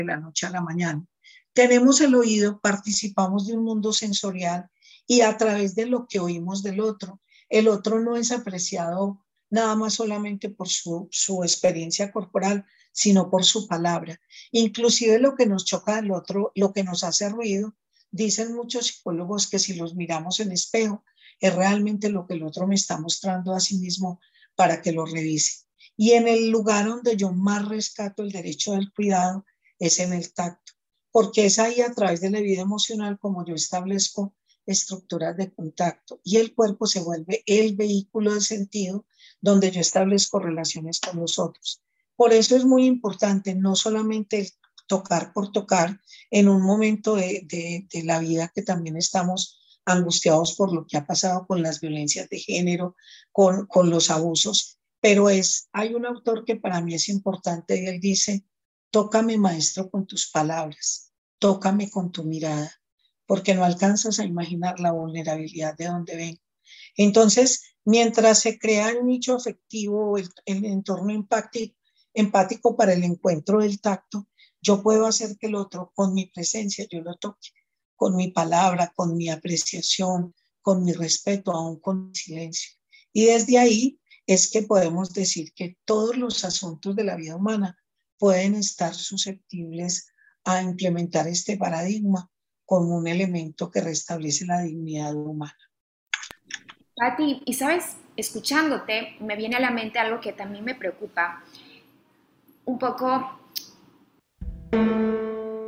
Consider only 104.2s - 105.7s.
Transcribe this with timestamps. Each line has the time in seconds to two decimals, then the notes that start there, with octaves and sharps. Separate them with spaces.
104.41 E3
104.73 A3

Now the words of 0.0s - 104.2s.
la noche a la mañana. Tenemos el oído, participamos de un mundo sensorial y a través de lo que oímos del otro. El otro no es apreciado nada más solamente por su, su experiencia corporal, sino por su palabra. Inclusive lo que nos choca del otro, lo que nos hace ruido, dicen muchos psicólogos que si los miramos en espejo, es realmente lo que el otro me está mostrando a sí mismo para que lo revise. Y en el lugar donde yo más rescato el derecho del cuidado es en el tacto, porque es ahí a través de la vida emocional como yo establezco estructuras de contacto y el cuerpo se vuelve el vehículo de sentido donde yo establezco relaciones con los otros. Por eso es muy importante no solamente tocar por tocar en un momento de, la vida que también estamos angustiados por lo que ha pasado con las violencias de género, con, con los abusos, pero es, hay un autor que para mí es importante y él dice, tócame maestro con tus palabras, tócame con tu mirada, porque no alcanzas a imaginar la vulnerabilidad de donde ven. Entonces, mientras se crea el nicho afectivo, el, el entorno empático para el encuentro del tacto, yo puedo hacer que el otro, con mi presencia, yo lo toque, con mi palabra, con mi apreciación, con mi respeto, aún con silencio. Y desde ahí es que podemos decir que todos los asuntos de la vida humana pueden estar susceptibles a implementar este paradigma como un elemento que restablece la dignidad humana. Pati, y sabes, escuchándote, me viene a la mente algo que también me preocupa. Un poco